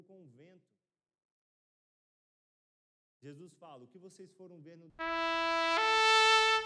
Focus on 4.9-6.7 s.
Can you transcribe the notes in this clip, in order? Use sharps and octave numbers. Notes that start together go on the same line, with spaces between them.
E4
A4